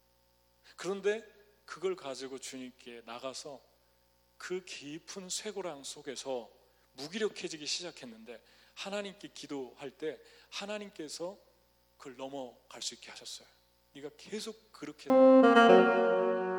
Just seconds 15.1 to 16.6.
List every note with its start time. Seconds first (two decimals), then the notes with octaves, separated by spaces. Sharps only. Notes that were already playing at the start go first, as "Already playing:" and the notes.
Already playing: C4
15.42 A#3
15.55 A#3
15.69 F#3
15.82 F#3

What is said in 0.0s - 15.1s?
그런데 그걸 가지고 주님께 나가서 그 깊은 쇠고랑 속에서 무기력해지기 시작했는데 하나님께 기도할 때 하나님께서 그걸 넘어갈 수 있게 하셨어요. 네가 계속 그렇게